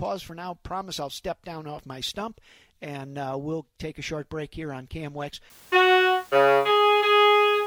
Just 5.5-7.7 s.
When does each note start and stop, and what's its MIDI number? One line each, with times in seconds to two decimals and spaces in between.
5.72 6.14 66
6.32 6.58 49
6.66 6.98 68
7.02 7.61 68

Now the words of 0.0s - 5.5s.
pause for now. Promise I'll step down off my stump, and uh, we'll take a short break here on KMOX.